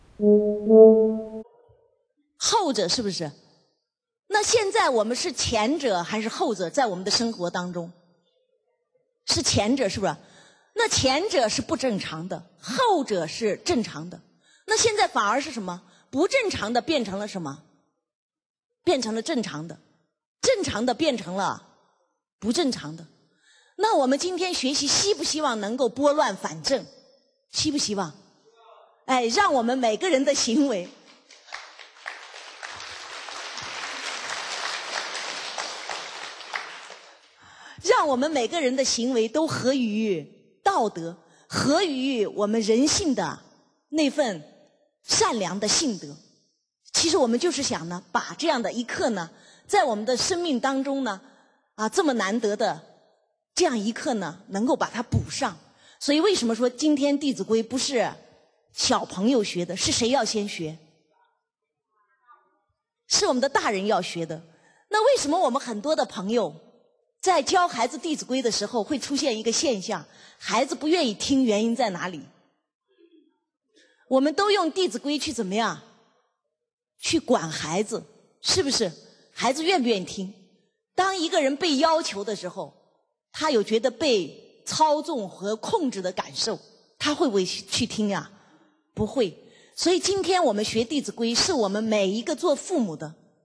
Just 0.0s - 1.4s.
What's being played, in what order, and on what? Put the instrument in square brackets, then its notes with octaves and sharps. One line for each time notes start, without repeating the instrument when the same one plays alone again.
[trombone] G#3
A3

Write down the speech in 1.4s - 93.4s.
后者是不是？那现在我们是前者还是后者？在我们的生活当中，是前者是不是？那前者是不正常的，后者是正常的。那现在反而是什么？不正常的变成了什么？变成了正常的，正常的变成了不正常的。那我们今天学习，希不希望能够拨乱反正？希不希望？哎，让我们每个人的行为，让我们每个人的行为都合于道德，合于我们人性的那份善良的性德。其实我们就是想呢，把这样的一刻呢，在我们的生命当中呢，啊，这么难得的这样一刻呢，能够把它补上。所以为什么说今天《弟子规》不是小朋友学的？是谁要先学？是我们的大人要学的。那为什么我们很多的朋友在教孩子《弟子规》的时候会出现一个现象，孩子不愿意听，原因在哪里？我们都用《弟子规》去怎么样？去管孩子，是不是？孩子愿不愿意听？当一个人被要求的时候，他有觉得被操纵和控制的感受，他会不会去听呀？不会。所以今天我们学《弟子规》，是我们每一个做父母的，